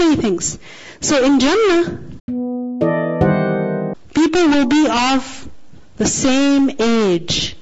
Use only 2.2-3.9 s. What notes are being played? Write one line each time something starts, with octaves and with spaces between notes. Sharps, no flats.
B3
E3 E4 A4 D5 D#5
D#3 G3 E4 G4 C5 F#5